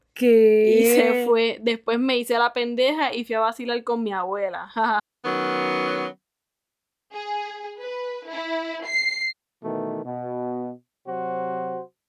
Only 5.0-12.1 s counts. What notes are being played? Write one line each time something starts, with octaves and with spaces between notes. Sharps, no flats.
D#3 F#3 B3 C#4
G#4
B4
E4
C7
B2 D#3 E3 A3
B2
C3 F#3 F#4 C5